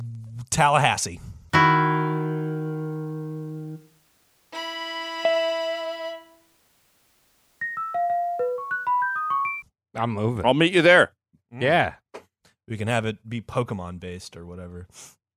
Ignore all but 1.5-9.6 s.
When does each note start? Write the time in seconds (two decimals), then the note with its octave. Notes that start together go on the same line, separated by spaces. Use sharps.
1.53 D#3 E4 F#4
4.52 E4 B5
5.25 E5
7.61 A#6
7.77 E6
7.94 F5
8.10 F5
8.39 B4
8.58 C#6
8.71 F#6
8.87 B5
9.02 G6
9.16 D#6
9.30 C#6
9.45 D7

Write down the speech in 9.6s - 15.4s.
I'm moving. I'll meet you there. yeah. We can have it be Pokemon based or whatever.